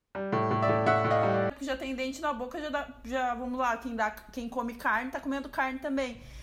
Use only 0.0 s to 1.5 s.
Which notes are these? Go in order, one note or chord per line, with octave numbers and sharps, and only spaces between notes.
G3
A2
A2
D5 E5
A2
A2 E5 F#5
A2
D#5 F5
G3
D5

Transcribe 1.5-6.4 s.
Porque já tem dente na boca, já dá, já vamos lá, quem dá, quem come carne tá comendo carne também.